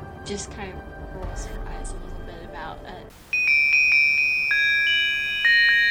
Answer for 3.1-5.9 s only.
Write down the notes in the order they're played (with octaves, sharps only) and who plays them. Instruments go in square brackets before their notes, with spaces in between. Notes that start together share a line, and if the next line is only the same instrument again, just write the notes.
[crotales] D#7
D7
D#7
D7
D#7
G#6
F#7
A#6
G#6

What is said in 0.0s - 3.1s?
just kind of rolls her eyes a little bit about uh,